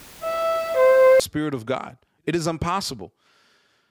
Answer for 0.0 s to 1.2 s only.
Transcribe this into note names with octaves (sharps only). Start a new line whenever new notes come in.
E5
C5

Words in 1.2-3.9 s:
spirit of God. It is impossible.